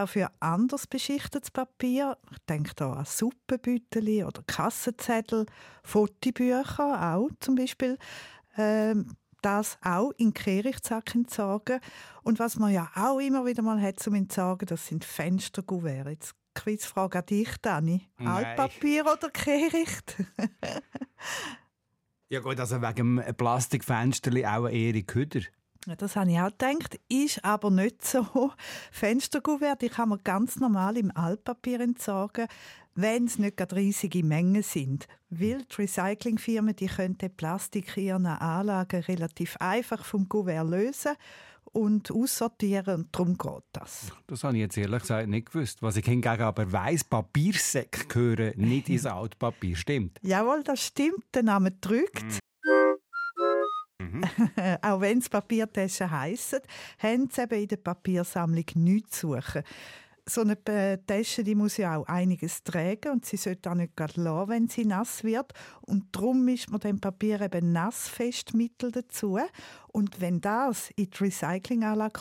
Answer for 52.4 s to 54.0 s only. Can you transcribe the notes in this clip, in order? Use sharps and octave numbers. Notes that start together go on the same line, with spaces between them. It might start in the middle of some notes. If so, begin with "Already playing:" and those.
D#4 G4 C5 G6
F6
F4 G#4 C#5 E6
D#6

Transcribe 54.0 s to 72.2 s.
Mhm. Auch wenn es Papiertaschen heissen, haben sie eben in der Papiersammlung nichts zu suchen so eine Tasche die muss ja auch einiges tragen und sie sollte auch nicht gerade lassen, wenn sie nass wird. Und darum mischt man dem Papier eben Nassfestmittel dazu. Und wenn das in die Recyclinganlage